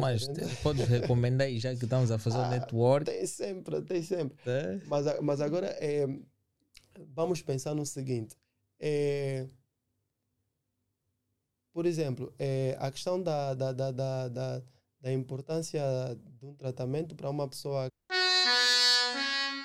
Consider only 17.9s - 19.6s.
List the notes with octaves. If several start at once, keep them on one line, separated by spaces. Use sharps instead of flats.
F#4
B3
C#4